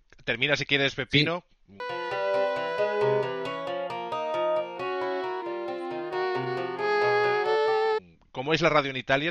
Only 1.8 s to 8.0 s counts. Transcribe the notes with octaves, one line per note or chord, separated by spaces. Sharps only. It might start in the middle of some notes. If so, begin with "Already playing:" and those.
Already playing: B4
F3
G3
C4
E3
G#3
C3
E3
C#4
F3
A#3
D#4
F3
A#3
C#4 F#4
E4
A#3
G3 F4
C4
D#3
A#3 F#4
C3
F#4
F3
A3 G#4
B2
F#3
D4 A4
G4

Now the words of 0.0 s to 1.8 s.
Termina si quieres, Pepino.